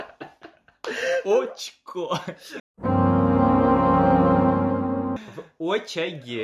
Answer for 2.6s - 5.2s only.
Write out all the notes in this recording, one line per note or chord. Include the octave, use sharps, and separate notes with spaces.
C#2 G2 F3 A#3 C4 C#4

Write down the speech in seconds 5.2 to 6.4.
В очаге.